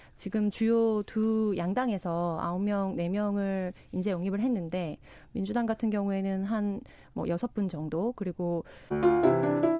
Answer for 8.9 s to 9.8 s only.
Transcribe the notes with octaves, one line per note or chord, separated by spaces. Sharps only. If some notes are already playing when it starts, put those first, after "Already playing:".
Already playing: D2
F4
C3 E3 E4
D4
E4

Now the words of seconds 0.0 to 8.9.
지금 주요 두 양당에서 아홉 명, 네 명을 인재 영입을 했는데 민주당 같은 경우에는 한 뭐 여섯 분 정도 그리고